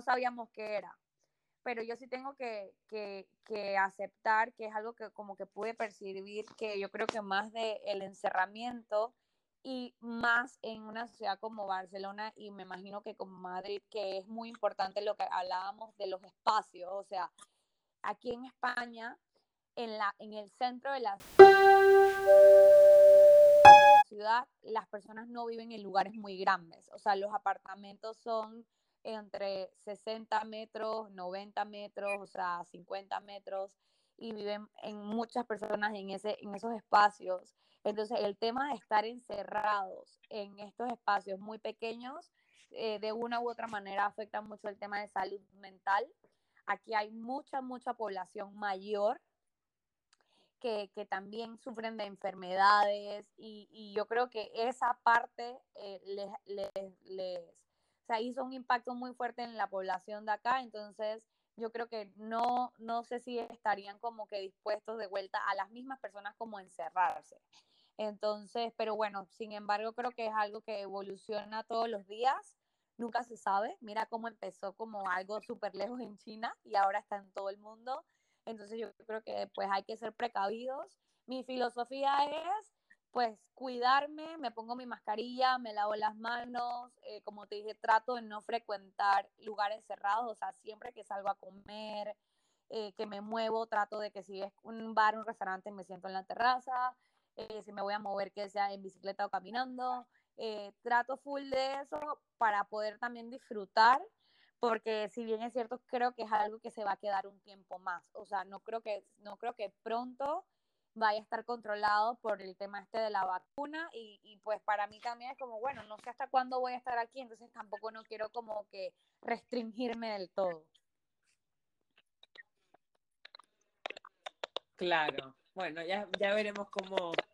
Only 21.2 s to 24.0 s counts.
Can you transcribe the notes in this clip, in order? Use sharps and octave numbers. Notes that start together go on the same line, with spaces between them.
G4
D5
G#5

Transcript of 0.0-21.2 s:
sabíamos qué era. Pero yo sí tengo que, que, que aceptar que es algo que como que pude percibir, que yo creo que más de el encerramiento y más en una ciudad como Barcelona y me imagino que como Madrid, que es muy importante lo que hablábamos de los espacios, o sea, aquí en España en, la, en el centro de la